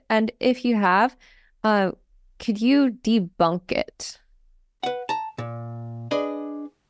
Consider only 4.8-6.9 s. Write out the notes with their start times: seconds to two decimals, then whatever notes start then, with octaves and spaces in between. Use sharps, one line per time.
4.83 B4 F#5
5.09 A5 A#5
5.38 A#2
6.11 D4 G#4 B4 D#5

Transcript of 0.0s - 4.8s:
And if you have, uh, could you debunk it?